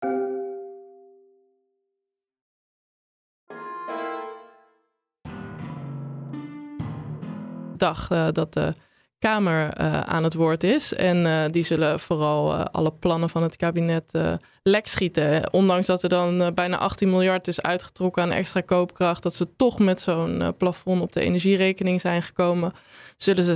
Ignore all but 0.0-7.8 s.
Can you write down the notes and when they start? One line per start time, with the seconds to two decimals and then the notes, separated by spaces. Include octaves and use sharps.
0.02 C4 G4 F5
3.50 E3 A#3 F4 G#4
3.88 A3 A#3 E4 A4 A#4 D#5 G5
5.25 E1 D#2 G#2 G3
5.61 C#3 E3 A#3
6.33 D4
6.79 A2 D3 D#3 A3
7.22 E3 G#3 B3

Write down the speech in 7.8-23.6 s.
dag uh, dat de Kamer aan het woord is. En die zullen vooral alle plannen van het kabinet lek schieten. Ondanks dat er dan bijna 18 miljard is uitgetrokken aan extra koopkracht. Dat ze toch met zo'n plafond op de energierekening zijn gekomen zullen ze